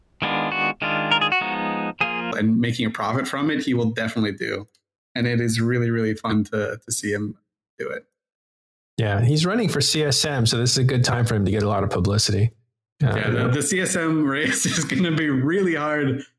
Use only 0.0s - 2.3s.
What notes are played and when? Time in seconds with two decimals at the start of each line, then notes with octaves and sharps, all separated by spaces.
0.22 D#3 G#3 B3 D4 F4
0.52 F#4
0.82 D#3 G#3 D4 F4
1.11 A#4
1.21 G#4
1.32 F#4
1.41 F3 G#3 B3 D#4
2.01 F3 A#3 F4 G#4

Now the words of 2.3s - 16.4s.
and making a profit from it, he will definitely do. And it is really really fun to to see him do it. Yeah, he's running for CSM, so this is a good time for him to get a lot of publicity. Uh, yeah, the, the, CSM race is going to be really hard